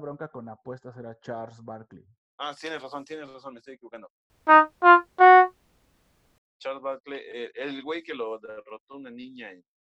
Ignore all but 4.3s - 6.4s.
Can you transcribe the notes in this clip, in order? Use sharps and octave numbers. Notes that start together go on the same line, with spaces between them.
D#4
F4
F#4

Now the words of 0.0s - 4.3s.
bronca con apuestas era Charles Barkley. Ah, tienes razón, tienes razón, me estoy equivocando.